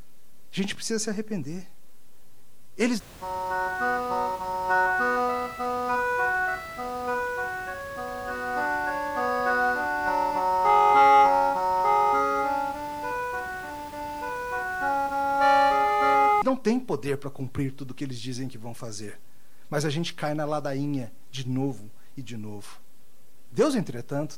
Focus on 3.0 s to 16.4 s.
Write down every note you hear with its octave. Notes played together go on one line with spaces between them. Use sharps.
F#3
F#4
B3
F#3
F#3
F#4
B3
E5
B3
B4
F#4
E5
B3
B4
F#4
C#5
B3
F#4
D4
C#5
B3
F#4
D4
F#3
F#3
G#4
C#4
F#3
F#3
G#4
C#4
D4
D4
B4
F#4
D4
D4
B4
F#4
C#4
C#4
D5
G#4
C#4